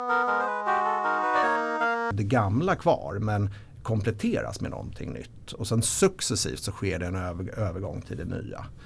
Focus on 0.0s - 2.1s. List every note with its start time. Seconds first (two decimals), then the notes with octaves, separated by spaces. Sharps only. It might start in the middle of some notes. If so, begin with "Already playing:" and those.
Already playing: B3
0.09 A#4
0.27 G#3 A#4
0.39 C5
0.47 B4
0.66 F#4 G4
0.85 A4
1.04 D#4 A#4
1.23 B4
1.35 D5
1.43 A#3 C#5
1.80 A#3 F5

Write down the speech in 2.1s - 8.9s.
det gamla kvar men kompletteras med någonting nytt. Och sen successivt så sker det en över, övergång till det nya.